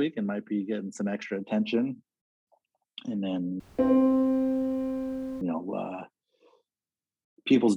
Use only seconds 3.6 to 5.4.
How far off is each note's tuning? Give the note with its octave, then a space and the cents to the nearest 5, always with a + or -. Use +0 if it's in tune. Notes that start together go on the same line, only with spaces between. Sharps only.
C4 +5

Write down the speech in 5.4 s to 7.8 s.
you know, uh, Peoples